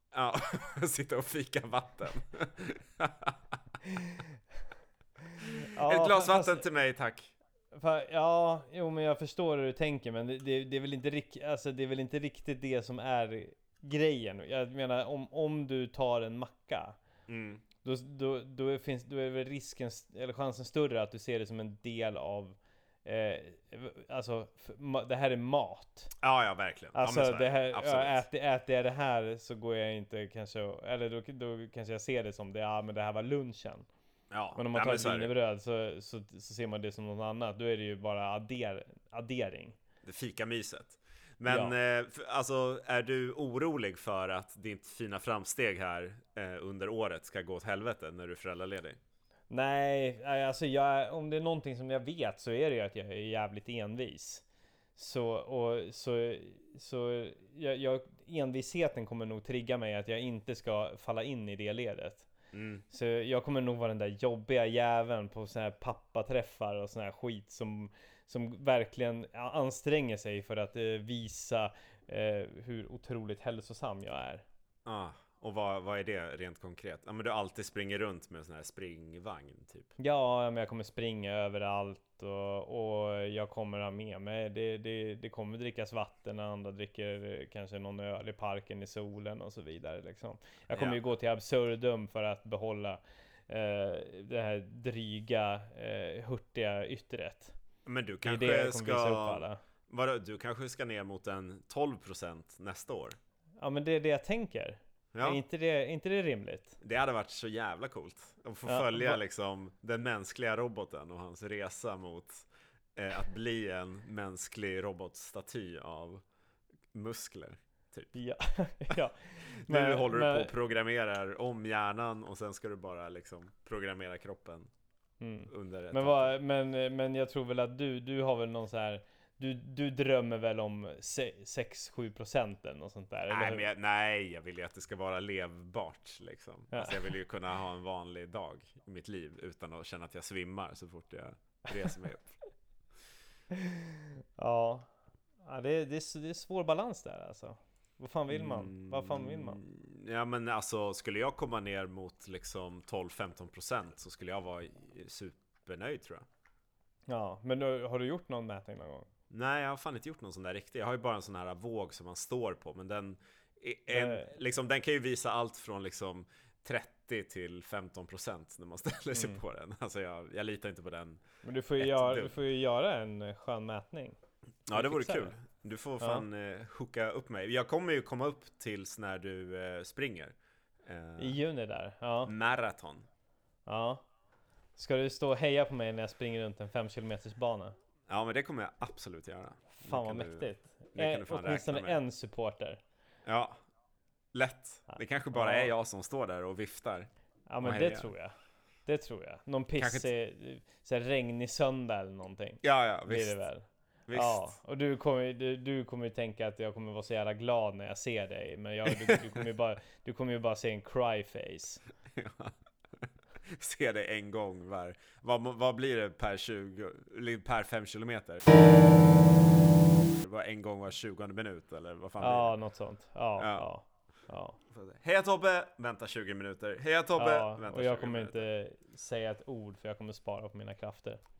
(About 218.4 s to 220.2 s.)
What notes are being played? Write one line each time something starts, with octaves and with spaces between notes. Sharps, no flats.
E2 G2 D3 E3 D#4 A#4